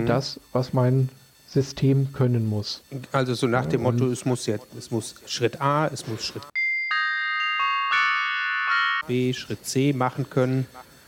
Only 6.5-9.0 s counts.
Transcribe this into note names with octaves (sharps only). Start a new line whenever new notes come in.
C7
D#6 G6 G#6 A#6
F7
C#6
D6 E6 F#6 A6 C#7 D7
C#6 E6 F6 A#6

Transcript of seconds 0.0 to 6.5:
für das, was mein System können muss. Also so nach dem Motto, es muss jetzt, es muss Schritt A, es muss Schritt